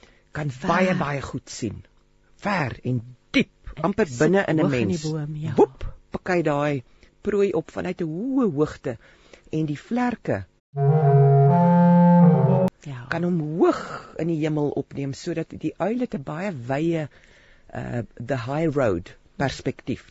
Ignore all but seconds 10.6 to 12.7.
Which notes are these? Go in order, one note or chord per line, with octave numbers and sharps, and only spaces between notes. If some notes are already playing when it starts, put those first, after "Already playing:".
C#3
D#3
C#3
F3
D#3
C3
F#3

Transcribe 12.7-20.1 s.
ja. kan hom hoog in die hemel opneem sodat die uil het 'n baie wye uh the high road perspektief.